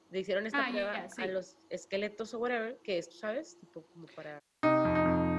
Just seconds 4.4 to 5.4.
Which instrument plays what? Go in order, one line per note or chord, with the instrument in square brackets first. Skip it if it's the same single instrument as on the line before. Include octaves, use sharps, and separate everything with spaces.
[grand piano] C3 D#4
F2
D#4
F2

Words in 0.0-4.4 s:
Le hicieron esta Ah, prueba sí. a los esqueletos o whatever, que es, ¿sabes? Tipo como para...